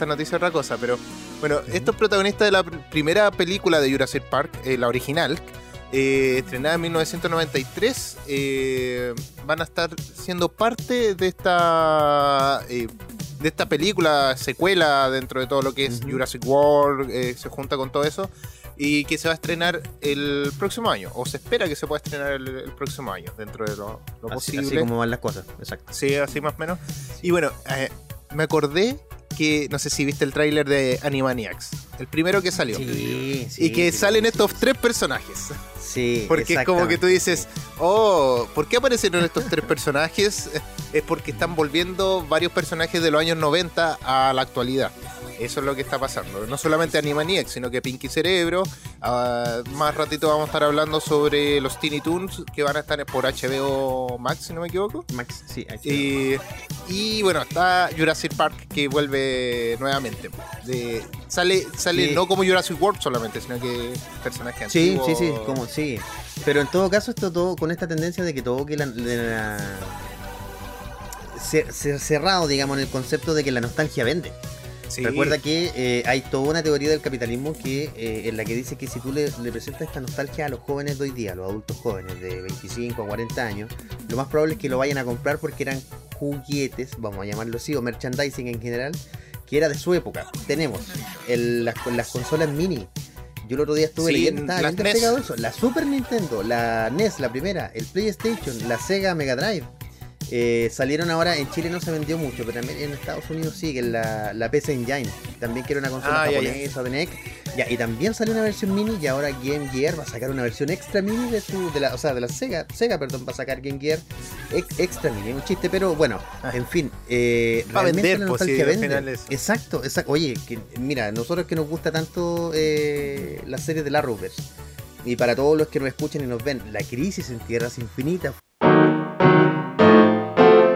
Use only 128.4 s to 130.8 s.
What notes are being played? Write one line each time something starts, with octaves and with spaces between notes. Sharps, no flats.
D#3 F#3 A#3 D#4 A4
C3 D#3 F#3
A2 F3 A3 D#4
F3 A3 C4 F#4 A4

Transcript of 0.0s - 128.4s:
noticia otra cosa, pero bueno, estos protagonistas de la pr- primera película de Jurassic Park, eh, la original, eh, estrenada en 1993, eh, van a estar siendo parte de esta eh, de esta película secuela dentro de todo lo que es. Jurassic World, se junta con todo eso y que se va a estrenar el próximo año o se espera que se pueda estrenar el, el próximo año dentro de lo, lo Así, posible. así como van las cosas, exacto. Sí, así más o menos. Y bueno, me acordé que, no sé si viste el tráiler de Animaniacs, el primero que salió. Sí, sí. y que sí, salen estos tres personajes. Sí, Porque es como que tú dices, oh, ¿por qué aparecieron estos tres personajes? Es porque están volviendo varios personajes de los años 90 a la actualidad. Eso es lo que está pasando. No solamente Animaniacs, sino que Pinky Cerebro. Ah, más ratito vamos a estar hablando sobre los Teeny Toons que van a estar por HBO Max, si no me equivoco. Max, sí, está. Y, y bueno, está Jurassic Park que vuelve nuevamente. De, sale sale Sí. no como Jurassic World solamente, sino que personaje Sí, antiguo. sí, sí, como sí. Pero en todo caso esto todo con esta tendencia de que todo que la, la- cer- cer- cerrado, digamos, en el concepto de que la nostalgia vende. Sí. Recuerda que eh, hay toda una teoría del capitalismo que eh, en la que dice que si tú le, le presentas esta nostalgia a los jóvenes de hoy día, a los adultos jóvenes de 25 a 40 años, lo más probable es que lo vayan a comprar porque eran juguetes, vamos a llamarlo así, o merchandising en general, que era de su época. Tenemos el- las, las consolas mini. Yo el otro día estuve Sí, leyendo, estaba NES. despegado eso. La Super Nintendo, la NES, la primera, el PlayStation, la Sega Mega Drive. Eh, salieron ahora, en Chile no se vendió mucho, pero también en Estados Unidos sí, que la, la PC Engine, también que era una consola Ah, japonesa de NEC. Y también salió una versión mini y ahora Game Gear va a sacar una versión extra mini de su, de la, o sea, de la Sega, Sega, perdón, va a sacar Game Gear ex- extra mini, un chiste, pero bueno, Ah. en fin, eh, Pa' realmente vender, la pues, sí, vende. Exacto, exacto. Oye, que, mira, nosotros que nos gusta tanto eh, la serie de la Arrowverse, y para todos los que nos escuchan y nos ven, la crisis en Tierras Infinitas